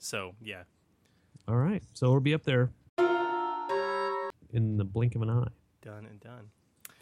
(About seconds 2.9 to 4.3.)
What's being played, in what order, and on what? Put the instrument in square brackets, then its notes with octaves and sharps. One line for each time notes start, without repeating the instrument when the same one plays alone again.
[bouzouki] D4 F#5 A#5 [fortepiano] F4 [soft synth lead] E6
[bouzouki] G3 [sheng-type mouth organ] C#5 A#5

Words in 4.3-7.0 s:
in the blink of an eye. done and done.